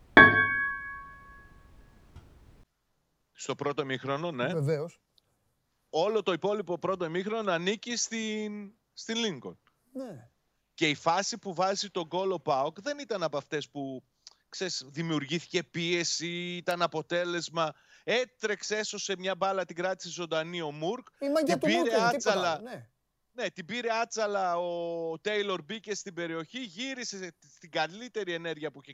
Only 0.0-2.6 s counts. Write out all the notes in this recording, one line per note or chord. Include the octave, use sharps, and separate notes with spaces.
C#6 G6 G#6 C#7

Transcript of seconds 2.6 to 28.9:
Στο πρώτο ημίχρονο, ναι. βεβαίως, Όλο το υπόλοιπο πρώτο ημίχρονο ανήκει στην, στην Lincoln. ναι. Και η φάση που βάζει τον γκολ ο Πάοκ δεν ήταν από αυτές που ξέρεις, δημιουργήθηκε πίεση, ήταν αποτέλεσμα. Έτρεξε, έσωσε μια μπάλα, την κράτησε ζωντανή ο Μουρκ. Η μαγιά την του Μούρκ πήρε είναι τίποτα. άτσαλα. άλλο, Ναι. Ναι, την πήρε άτσαλα ο Τέιλορ, μπήκε στην περιοχή, γύρισε στην καλύτερη ενέργεια που είχε